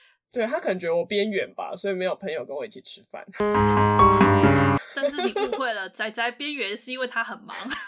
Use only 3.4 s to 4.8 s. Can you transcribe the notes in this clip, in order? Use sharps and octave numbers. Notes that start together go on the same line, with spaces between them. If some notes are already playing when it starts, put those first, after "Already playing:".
Already playing: G#3
G#2
G#2
G3 C#6
G2
C#3